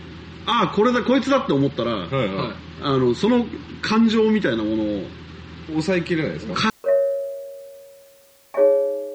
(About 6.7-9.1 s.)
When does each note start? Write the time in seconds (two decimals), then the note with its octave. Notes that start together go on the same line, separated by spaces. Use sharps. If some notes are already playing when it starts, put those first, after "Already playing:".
6.84 A#4 C#5 E5
8.54 D#4 G#4 C#5 E5 G#5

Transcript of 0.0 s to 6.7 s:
ああ、これだ、こいつだって思ったら、い。はいははい。あの、その感情みたいなものをい。抑えきれないですか？